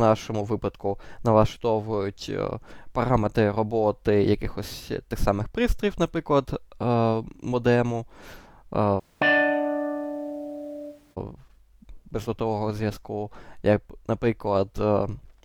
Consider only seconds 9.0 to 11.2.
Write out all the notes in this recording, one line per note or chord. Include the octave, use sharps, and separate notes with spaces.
D4 D5 D#5 F#5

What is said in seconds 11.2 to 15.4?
бездротового зв'язку, як, наприклад,